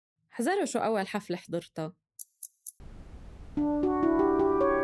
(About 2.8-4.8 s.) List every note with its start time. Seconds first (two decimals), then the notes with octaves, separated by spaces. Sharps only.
3.57 D4
3.83 F#4
4.03 E4
4.19 G4
4.39 G4
4.61 C#5